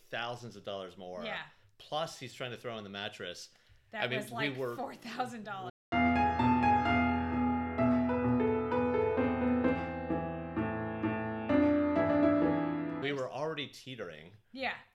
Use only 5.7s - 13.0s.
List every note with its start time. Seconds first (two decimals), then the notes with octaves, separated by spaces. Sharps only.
5.92 E2 F5
6.16 G#5
6.39 B2 A5
6.63 G#5
6.85 E2 F5
7.32 E2
7.78 B2 E5
8.09 B4
8.24 B2
8.40 A4
8.71 E2 B4
8.94 A4
9.17 E2 C4
9.41 B3
9.64 E3 C4
10.10 E3
10.56 A2
11.03 A2
11.49 F2 D4
11.96 E3 E4
12.10 D4
12.23 E4
12.42 E3